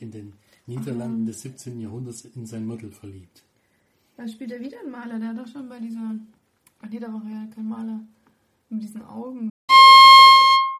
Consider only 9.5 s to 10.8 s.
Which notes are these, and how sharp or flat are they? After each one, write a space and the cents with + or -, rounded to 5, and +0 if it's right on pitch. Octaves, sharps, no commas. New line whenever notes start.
C6 +40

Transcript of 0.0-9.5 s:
in den Niederlanden des 17. Jahrhunderts in sein Model verliebt. Da spielt er wieder ein Maler, der hat doch schon bei dieser. Ach nee, da war ja kein Maler. Mit diesen Augen